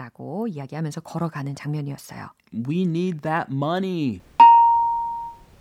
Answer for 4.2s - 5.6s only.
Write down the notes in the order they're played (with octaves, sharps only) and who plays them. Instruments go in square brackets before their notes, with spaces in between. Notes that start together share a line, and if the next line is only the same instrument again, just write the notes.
[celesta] A#5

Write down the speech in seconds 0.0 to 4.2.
라고 이야기하면서 걸어가는 장면이었어요. We need that money.